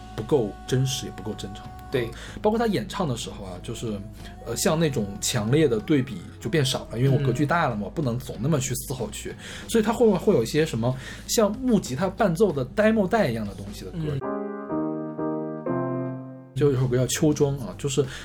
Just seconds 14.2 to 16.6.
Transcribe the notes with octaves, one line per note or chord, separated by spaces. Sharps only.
G#3 C#4 G4
D#3 A#3 D#4 G4
D#3 A#3 D#4 G4
C3 F3 C4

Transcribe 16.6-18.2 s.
就有一首歌叫《秋装》啊，就是